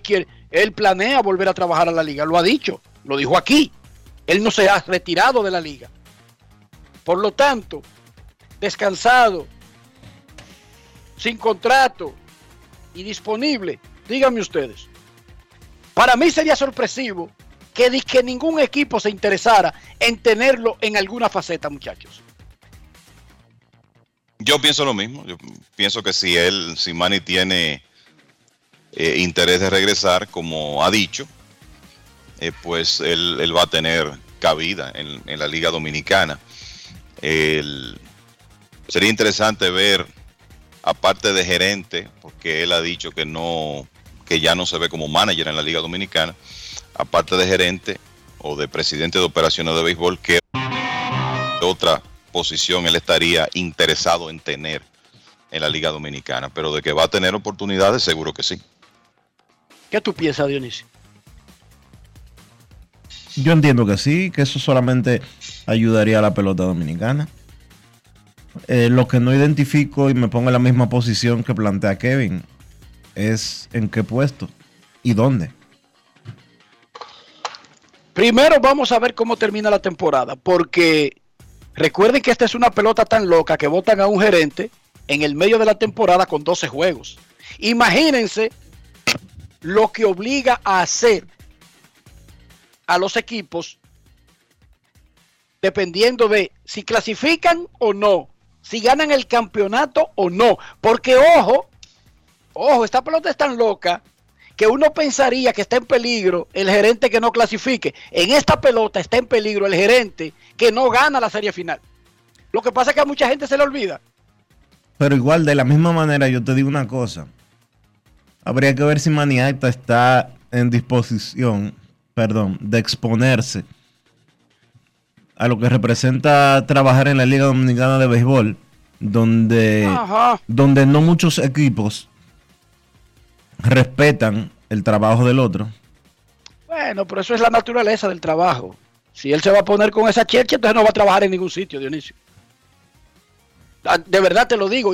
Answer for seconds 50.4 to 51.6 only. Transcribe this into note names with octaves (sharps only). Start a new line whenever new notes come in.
C3
B3 C4
C2 C3
D#5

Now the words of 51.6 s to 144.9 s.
otra posición él estaría interesado en tener en la Liga Dominicana? Pero de que va a tener oportunidades, seguro que sí. ¿Qué tú piensas, Dionisio? Yo entiendo que sí, que eso solamente ayudaría a la pelota dominicana. Eh, lo que no identifico y me pongo en la misma posición que plantea Kevin es en qué puesto y dónde. Primero vamos a ver cómo termina la temporada, porque recuerden que esta es una pelota tan loca que votan a un gerente en el medio de la temporada con 12 juegos. Imagínense lo que obliga a hacer a los equipos dependiendo de si clasifican o no, si ganan el campeonato o no, porque ojo, ojo, esta pelota es tan loca que uno pensaría que está en peligro el gerente que no clasifique. En esta pelota está en peligro el gerente que no gana la serie final. Lo que pasa es que a mucha gente se le olvida. Pero igual, de la misma manera, yo te digo una cosa. Habría que ver si Maniacta está en disposición, perdón, de exponerse a lo que representa trabajar en la Liga Dominicana de Béisbol, donde, Ajá. donde no muchos equipos respetan el trabajo del otro. Bueno, pero eso es la naturaleza del trabajo. Si él se va a poner con esa chercha, entonces no va a trabajar en ningún sitio, Dionisio. Ah, De verdad te lo digo